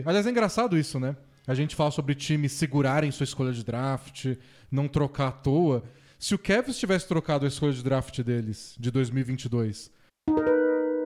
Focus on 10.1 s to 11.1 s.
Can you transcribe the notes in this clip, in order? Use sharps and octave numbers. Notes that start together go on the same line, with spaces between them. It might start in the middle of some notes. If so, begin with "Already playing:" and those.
D#4
A#4
B4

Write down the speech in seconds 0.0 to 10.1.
Aliás, é engraçado isso, né? A gente fala sobre times segurarem sua escolha de draft, não trocar à toa. Se o Cavs tivesse trocado a escolha de draft deles de 2022